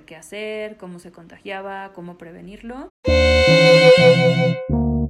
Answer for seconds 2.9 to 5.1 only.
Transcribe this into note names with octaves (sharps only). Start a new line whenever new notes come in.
D#2 D4 C5 F#5
D#3 E3 C#4
C3 E3 F3
D2 A#3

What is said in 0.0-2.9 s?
qué hacer, cómo se contagiaba, cómo prevenirlo,